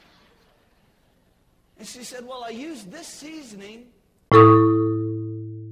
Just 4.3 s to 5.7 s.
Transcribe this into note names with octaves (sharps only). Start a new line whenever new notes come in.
A2 E4 A4 C#6 D#6